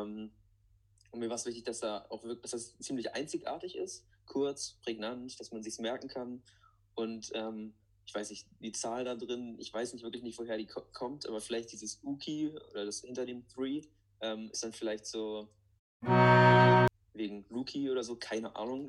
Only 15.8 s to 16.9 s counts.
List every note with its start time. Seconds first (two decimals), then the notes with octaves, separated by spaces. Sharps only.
16.05 B2 F#3 D#4